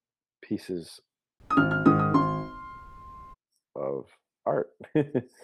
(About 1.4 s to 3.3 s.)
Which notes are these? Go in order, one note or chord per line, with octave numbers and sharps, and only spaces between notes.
D#6
G#1 F6
F6
G#2 D#3 D#6
D#6
G#1 C6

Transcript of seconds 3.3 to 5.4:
of art.